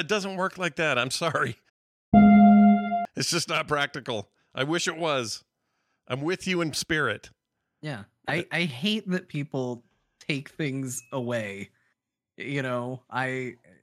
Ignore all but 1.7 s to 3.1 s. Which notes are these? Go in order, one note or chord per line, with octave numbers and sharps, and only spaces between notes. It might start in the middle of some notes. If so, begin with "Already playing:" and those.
G#3 F5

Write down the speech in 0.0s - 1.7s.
It doesn't work like that. I'm sorry.